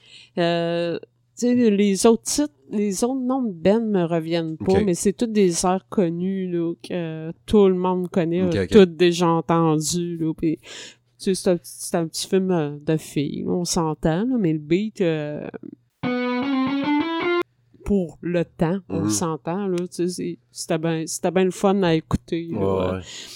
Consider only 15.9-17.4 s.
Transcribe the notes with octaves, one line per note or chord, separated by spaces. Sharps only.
B3
C#4
C4
C#4
D4
E4
F#4
F4